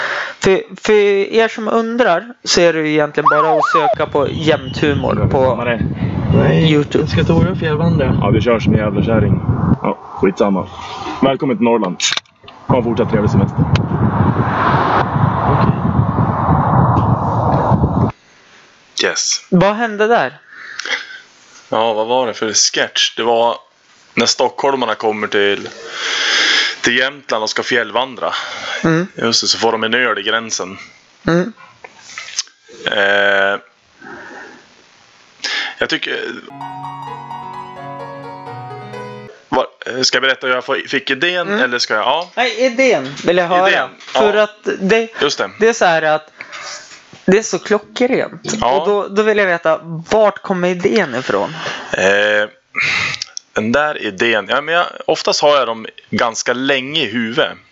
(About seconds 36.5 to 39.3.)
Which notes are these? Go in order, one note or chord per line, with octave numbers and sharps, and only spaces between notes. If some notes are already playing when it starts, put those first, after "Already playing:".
Already playing: C#3 F#3 A#3 F5 G#5 B5
F#5 A#5
C#3
A#5 C#6
A#5
A#3 G#5 B5
F#5 A#5
F#3
G#5 B5
C#3 C#5 F5
A#4 C#5
C#3
A#4 C#5
B2 F#4 A#4
G#4
G#3
G#4 B4